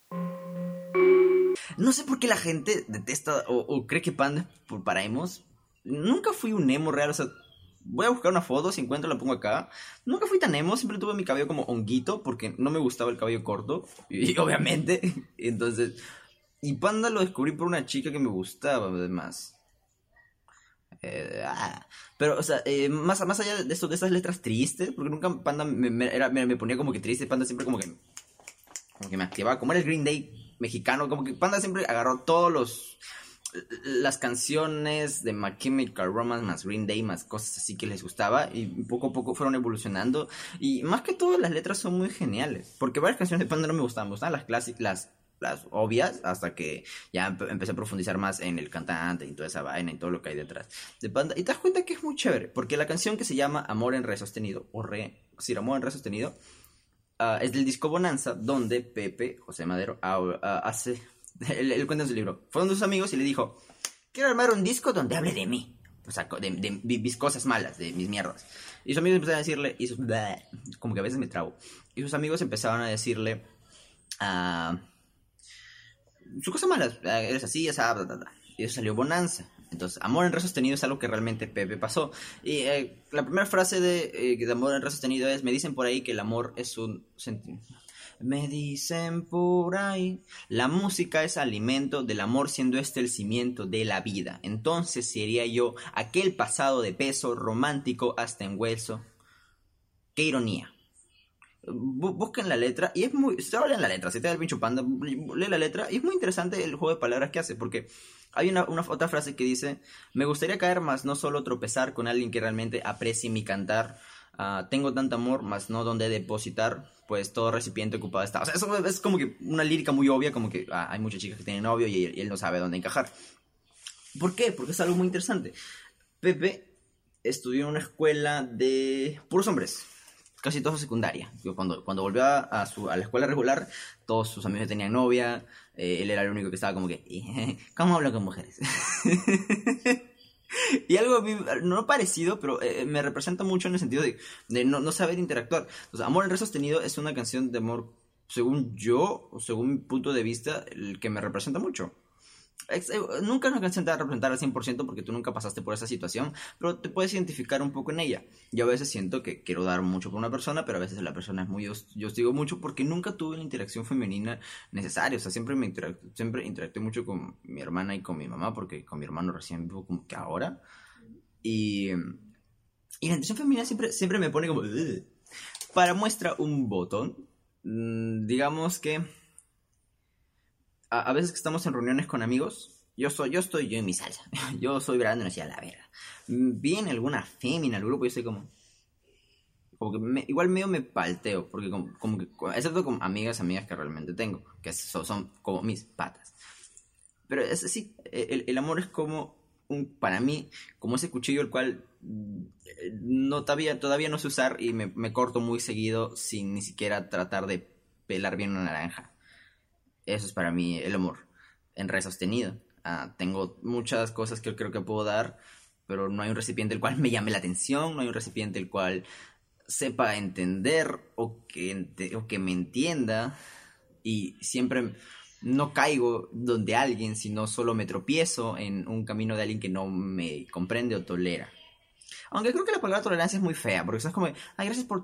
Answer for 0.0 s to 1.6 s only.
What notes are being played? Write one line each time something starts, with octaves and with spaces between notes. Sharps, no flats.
F3
F3
F#4
C#4 F4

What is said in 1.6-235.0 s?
No sé por qué la gente detesta o, cree que Panda por- para emos. Nunca fui un emo real, o sea, voy a buscar una foto, si encuentro la pongo acá. Nunca fui tan emo, siempre tuve mi cabello como honguito porque no me gustaba el cabello corto, y, obviamente, entonces... Y Panda lo descubrí por una chica que me gustaba, además. Eh, ah. Pero, o sea, eh, más, más allá de eso, de esas letras tristes, porque nunca Panda me, era- me ponía como que triste, Panda siempre como que, como que me activaba, como era el Green Day mexicano, como que Panda siempre agarró todos los, las canciones de My Chemical Romance más Green Day más cosas así que les gustaba y poco a poco fueron evolucionando. Y más que todo las letras son muy geniales porque varias canciones de Panda no me gustaban, me gustaban las clásicas, las, obvias hasta que ya empe- empecé a profundizar más en el cantante y toda esa vaina y todo lo que hay detrás de Panda y te das cuenta que es muy chévere porque la canción que se llama Amor en Re sostenido o Re, sí, Amor en Re sostenido ah, es del disco Bonanza donde Pepe, José Madero, ah, ah, hace él, él cuenta en su libro. Fueron sus amigos y le dijo, quiero armar un disco donde hable de mí. O sea, de, de mi- mis cosas malas, de mis mierdas. Y sus amigos empezaron a decirle, y sus, como que a veces me trabo. Y sus amigos empezaron a decirle, ah, sus cosas malas, ah, eres así, esa, bla, bla, bla. Y eso salió Bonanza. Entonces, amor en re sostenido es algo que realmente Pepe pasó. Y eh, la primera frase de, eh, de amor en re sostenido es, me dicen por ahí que el amor es un sentimiento. Me dicen por ahí, la música es alimento del amor siendo este el cimiento de la vida. Entonces sería yo aquel pasado de peso romántico hasta en hueso. Qué ironía. Bu- Busquen la letra y es muy... Se en la letra, si te da el pincho panda, lee la letra y es muy interesante el juego de palabras que hace porque hay una, una otra frase que dice, me gustaría caer más no solo tropezar con alguien que realmente aprecie mi cantar. Ah, tengo tanto amor, más no donde depositar, pues todo recipiente ocupado está. O sea, eso es como que una lírica muy obvia, como que ah, hay muchas chicas que tienen novio y, él no sabe dónde encajar. ¿Por qué? Porque es algo muy interesante. Pepe estudió en una escuela de puros hombres, casi toda su secundaria. Cuando, cuando volvió a, a su, a la escuela regular, todos sus amigos tenían novia, eh, él era el único que estaba como que, ¿cómo hablo con mujeres? y algo no parecido, pero eh, me representa mucho en el sentido de, de no, no saber interactuar. O sea, Amor en Re Sostenido es una canción de amor, según yo, o según mi punto de vista, el que me representa mucho. Eh, Nunca es una canción te va a representar al 100% porque tú nunca pasaste por esa situación, pero te puedes identificar un poco en ella. Yo a veces siento que quiero dar mucho por una persona, pero a veces la persona es muy... Yo os digo mucho porque nunca tuve la interacción femenina necesaria. O sea, siempre, me interac- siempre interactué mucho con mi hermana y con mi mamá porque con mi hermano recién vivo como que ahora. Y, y la interacción femenina siempre, siempre me pone como... Para muestra un botón, mm, digamos que a, veces que estamos en reuniones con amigos, yo soy, yo estoy yo en mi salsa. Yo soy Brandon así a la verga. Viene alguna fémina al grupo y estoy como. Como me- igual medio me palteo, porque como, como que, excepto con amigas, amigas que realmente tengo, que son, son como mis patas. Pero es así, el, amor es como un, para mí, como ese cuchillo el cual mm, no todavía, todavía no sé usar y me corto muy seguido sin ni siquiera tratar de pelar bien una naranja. Eso es para mí el amor en re sostenido. Ah, tengo muchas cosas que creo que puedo dar, pero no hay un recipiente el cual me llame la atención, no hay un recipiente el cual sepa entender o que, o que me entienda y siempre no caigo donde alguien, sino solo me tropiezo en un camino de alguien que no me comprende o tolera. Aunque creo que la palabra tolerancia es muy fea, porque es como, ay, gracias por